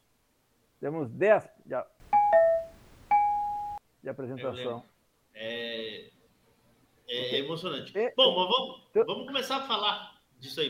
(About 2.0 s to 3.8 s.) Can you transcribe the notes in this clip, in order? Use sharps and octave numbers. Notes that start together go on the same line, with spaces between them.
G#5
E5
G#5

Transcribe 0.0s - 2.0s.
Temos 10 de,